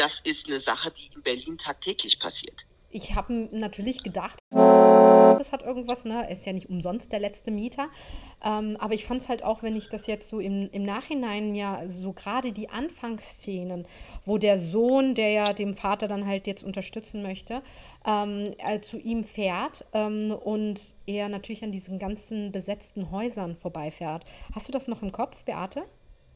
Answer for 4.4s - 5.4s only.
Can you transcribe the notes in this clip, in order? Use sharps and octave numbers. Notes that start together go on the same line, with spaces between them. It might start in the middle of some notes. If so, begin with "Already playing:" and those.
F#3 A3 C4